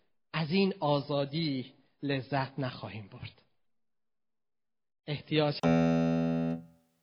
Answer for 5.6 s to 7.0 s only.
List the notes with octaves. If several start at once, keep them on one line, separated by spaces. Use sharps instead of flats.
E2